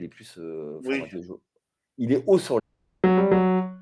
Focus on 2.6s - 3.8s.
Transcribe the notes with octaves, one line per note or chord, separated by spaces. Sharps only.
F#3
G3
F#3